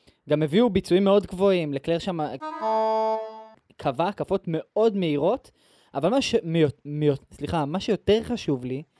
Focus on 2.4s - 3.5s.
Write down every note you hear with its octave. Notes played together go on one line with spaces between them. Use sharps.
D#4
E4
A3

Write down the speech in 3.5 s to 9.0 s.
קבע הקפות מאוד מהירות, אבל מה, ש... מי... מי... סליחה, מה שיותר חשוב לי,